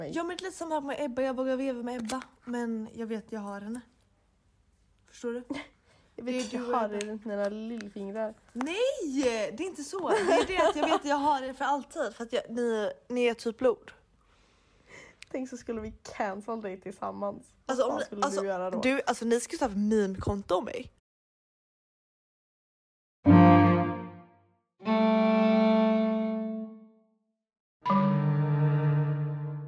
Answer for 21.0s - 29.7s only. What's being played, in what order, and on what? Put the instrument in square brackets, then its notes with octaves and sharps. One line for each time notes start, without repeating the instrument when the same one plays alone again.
[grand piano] G2 [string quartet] F3 A#3
[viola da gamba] G3 A3
[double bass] D3 D#3 [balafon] G3 B5